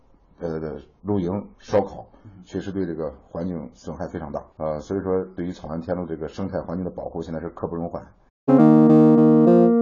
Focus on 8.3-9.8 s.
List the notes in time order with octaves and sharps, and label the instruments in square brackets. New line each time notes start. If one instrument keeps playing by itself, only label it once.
[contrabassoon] C#3 [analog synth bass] C4
[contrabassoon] D#3 [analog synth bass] A#3
[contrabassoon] D#3
D#3
F3